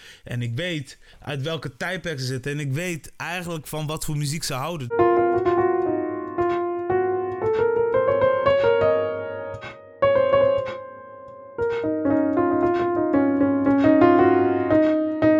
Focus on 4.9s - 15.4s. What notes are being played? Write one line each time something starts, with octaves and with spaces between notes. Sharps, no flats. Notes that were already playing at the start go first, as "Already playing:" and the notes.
Already playing: A#4
F4
F4
F#4
F4
F#4
D#4
F4
F#4
A4
A#4
A#4
C5
C#5
C5
C#5
A#4
D#5
C#5
C5
C#5
C5
A#4
D#4
C#4
D#4
F4
D#4
F4
F4
D#4
C#4
C#4
C#4
D#4
F4
F#4
D#4
D#4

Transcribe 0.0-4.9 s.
En ik weet uit welke tijdperk ze zitten. En ik weet eigenlijk van wat voor muziek ze houden.